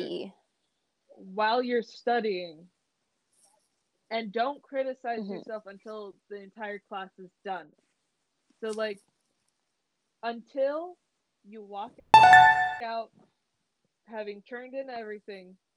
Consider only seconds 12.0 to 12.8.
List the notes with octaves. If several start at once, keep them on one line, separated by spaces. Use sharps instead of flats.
A5
F#5
A6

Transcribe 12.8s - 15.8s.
out having turned in everything,